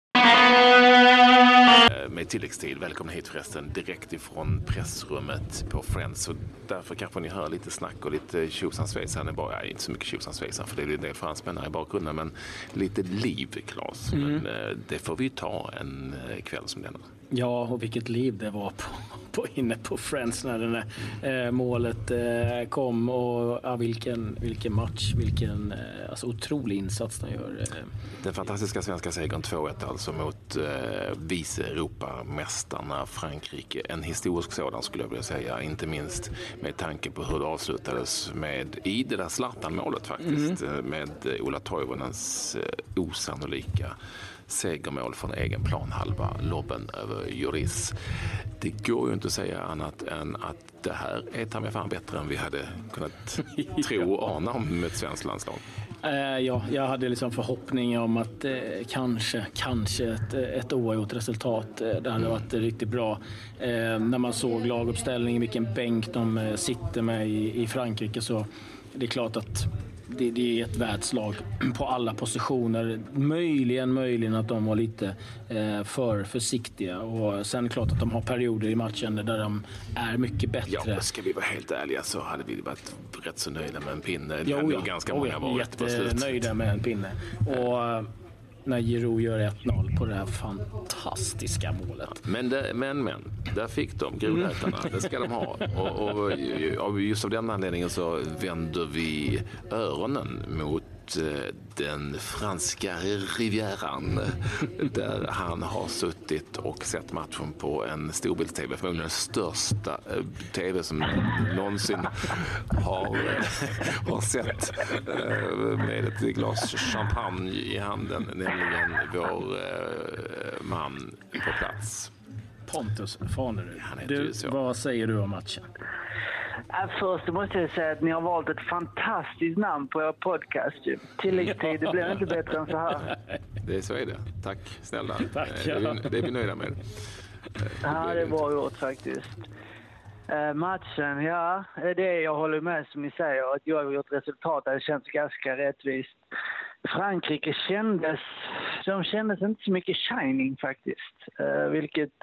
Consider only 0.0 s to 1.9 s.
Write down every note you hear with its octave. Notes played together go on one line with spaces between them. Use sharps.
B3
A#3
B3
A#3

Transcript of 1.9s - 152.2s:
eh, med tilläggstid. Välkomna hit förresten direkt ifrån pressrummet på Friends. Och därför kanske ni hör lite snack och lite tjosan svejsan. Ja, inte så mycket tjosan svejsan för det är en del fransmän här i bakgrunden. Men lite liv, Claes. Mm. Men eh, det får vi ta en eh, kväll som denna. Ja, och vilket liv det var på, på inne på Friends när det där eh, målet eh, kom. Och ja, vilken, vilken match, vilken eh, alltså, otrolig insats de gör. Eh. Den fantastiska svenska segern 2-1 alltså mot eh, vice Europamästarna Frankrike. En historisk sådan skulle jag vilja säga, inte minst med tanke på hur det avslutades med i det där Zlatan-målet faktiskt, mm. med Ola Toivonens eh, osannolika segermål från egen planhalva, lobben över Juris. Det går ju inte att säga annat än att det här är ta mig fan bättre än vi hade kunnat tro och ana om ett svenskt landslag. Uh, ja, jag hade liksom förhoppningar om att uh, kanske, kanske ett, ett oavgjort resultat. Uh, det hade mm. varit riktigt bra. när man såg laguppställningen, vilken bänk de sitter med i, i Frankrike så det är klart att det, det, är ett världslag på alla positioner. Möjligen, möjligen att de var lite eh, för försiktiga. Och sen är det klart att de har perioder i matchen där de är mycket bättre. Ja, ska vi vara helt ärliga så hade vi varit rätt så nöjda med en pinne. Det jo, hade ja. ganska många varit Jättenöjda med en pinne. Och, när Giroud gör 1-0 på det här fantastiska målet. Men, det, men, men, där fick de grodätarna. Det ska de ha. Och, och, just av den anledningen så vänder vi öronen mot Eh, den franska rivieran där han har suttit och sett matchen på en storbilds-tv, förmodligen den största eh, tv som någonsin har, eh, har sett med ett glas champagne i handen, nämligen vår man på plats. Pontus Farnerud, du, vad säger du om matchen? Först måste jag säga att ni har valt ett fantastiskt namn på er podcast. Tilläggstid, det blir inte bättre än så här. Det, så är det. Tack snälla. Tack, ja. det, är, det är vi nöjda med. Ja, det är bra gjort faktiskt. Uh, matchen, ja, det jag håller med som ni säger. Att jag har gjort resultat det känns ganska rättvist. Frankrike kändes, de kändes inte så mycket shining faktiskt. Uh, vilket